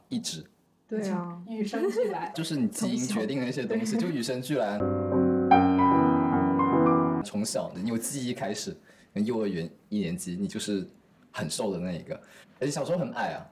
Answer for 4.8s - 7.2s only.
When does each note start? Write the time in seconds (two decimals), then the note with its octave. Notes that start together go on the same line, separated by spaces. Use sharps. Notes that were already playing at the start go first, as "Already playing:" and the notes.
Already playing: G2 F#3 C4
5.12 F#3 C4
5.51 F#2 G5
5.78 B5
5.91 E3 B3
6.32 F#2
6.59 C6
6.72 E3 B3
6.86 D6